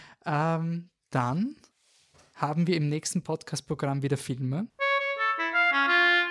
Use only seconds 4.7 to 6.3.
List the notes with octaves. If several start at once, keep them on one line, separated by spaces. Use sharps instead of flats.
C#5
C#5
A4
E4
F5
C#4
F4